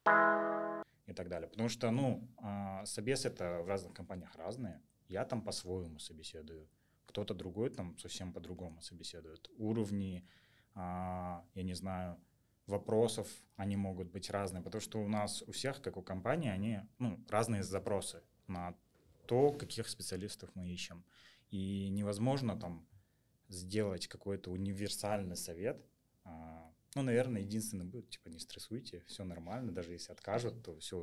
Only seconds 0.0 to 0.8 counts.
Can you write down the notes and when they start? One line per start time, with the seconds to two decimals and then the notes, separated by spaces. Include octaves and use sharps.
0.06 E3 G#3